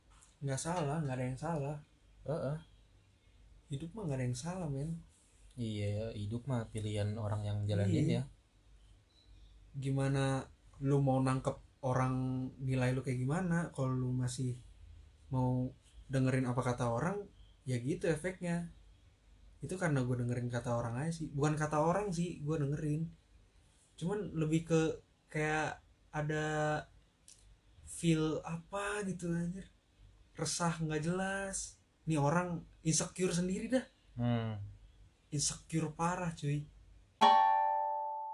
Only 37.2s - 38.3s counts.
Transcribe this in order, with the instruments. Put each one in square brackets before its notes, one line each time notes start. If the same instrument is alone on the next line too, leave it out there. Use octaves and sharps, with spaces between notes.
[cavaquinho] D5 G5 A#5 C#6 [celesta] A5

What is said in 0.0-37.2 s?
Nggak salah nggak ada yang salah. Heeh. hidup mah nggak ada yang salah men. Iya hidup mah pilihan orang yang jalanin Iya. ya. Gimana lu mau nangkep orang nilai lu kayak gimana? Kalau lu masih mau dengerin apa kata orang ya gitu efeknya. Itu karena gue dengerin kata orang aja sih. Bukan kata orang sih gue dengerin. Cuman lebih ke kayak ada feel apa gitu anjir. Resah nggak jelas. Nih orang insecure sendiri dah. Hmm. insecure parah cuy.